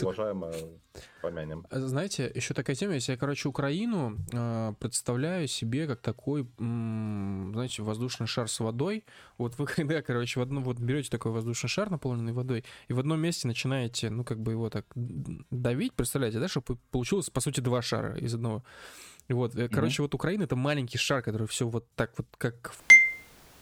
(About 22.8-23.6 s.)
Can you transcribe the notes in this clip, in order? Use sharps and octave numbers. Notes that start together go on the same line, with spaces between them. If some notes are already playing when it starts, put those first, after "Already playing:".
C7